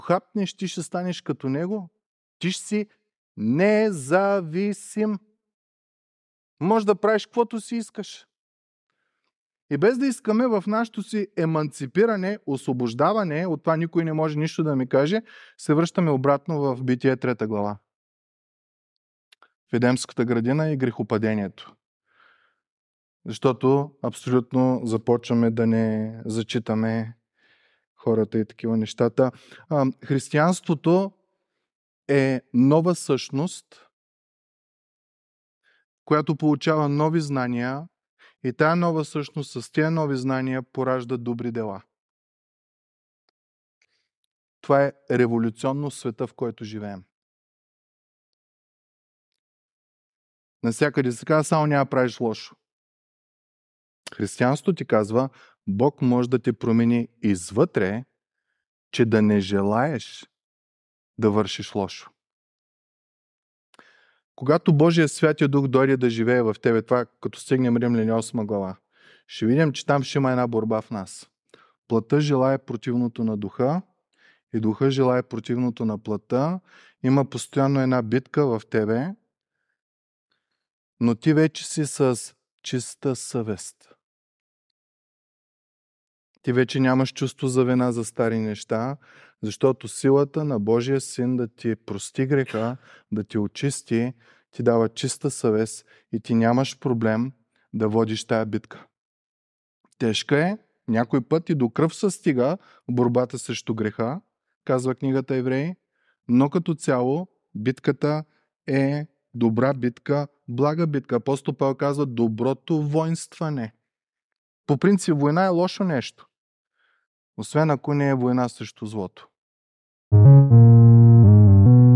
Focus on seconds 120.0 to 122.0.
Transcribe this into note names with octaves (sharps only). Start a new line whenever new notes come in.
G#2
C#3
A#2
G2
G#2
G2
B2